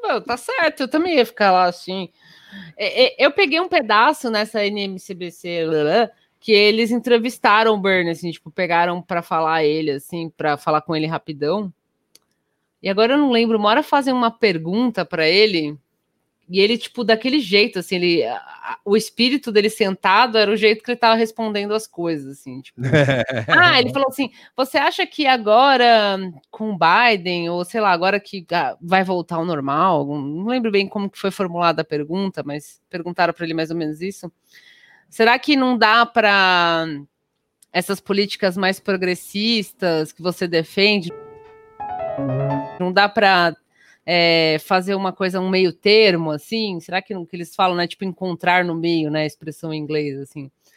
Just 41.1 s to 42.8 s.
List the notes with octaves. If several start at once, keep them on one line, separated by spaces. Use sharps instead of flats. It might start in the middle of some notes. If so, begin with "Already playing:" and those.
Already playing: A4
G#5
F#5
E5
D#5
C#3 C#5
C3 D#5
C#3 E5
A5